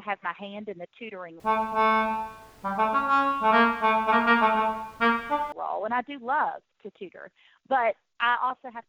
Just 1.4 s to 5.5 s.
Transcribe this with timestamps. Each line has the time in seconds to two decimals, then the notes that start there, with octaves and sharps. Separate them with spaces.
1.45 A3
1.74 A3
2.64 G3
2.78 A3
2.94 C#4
3.08 C#4
3.42 A3
3.53 A#3
3.82 A3
4.07 A3
4.12 A#3
4.27 A#3
4.42 A3
4.56 A3
5.01 A#3
5.30 D4